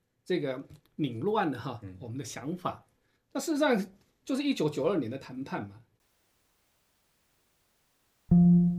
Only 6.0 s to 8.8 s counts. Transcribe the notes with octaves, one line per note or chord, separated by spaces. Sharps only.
F3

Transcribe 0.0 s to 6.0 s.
这个拧乱了哈，我们的想法。那事实上就是一九九二年的谈判嘛。